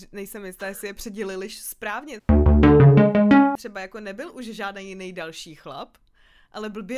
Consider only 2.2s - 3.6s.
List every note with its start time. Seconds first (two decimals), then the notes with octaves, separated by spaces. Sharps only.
2.29 D2
2.46 D2
2.63 D3
2.80 C#3
2.97 G#3
3.15 G#3
3.31 C#4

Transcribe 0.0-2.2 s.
nejsem jistá, jestli je předělili správně.